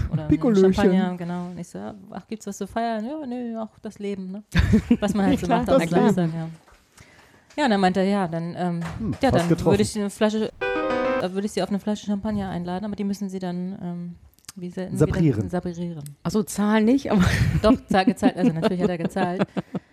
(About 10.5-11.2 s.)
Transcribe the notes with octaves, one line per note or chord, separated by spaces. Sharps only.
G4 B4
D#4
C5
B3
C4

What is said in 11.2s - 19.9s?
äh, würde ich sie auf eine Flasche Champagner einladen, aber die müssen sie dann, ähm, wie sie, Sabrieren. Sabrieren. Also Zahl nicht, aber Doch, zahl- gezahlt, also natürlich hat er gezahlt.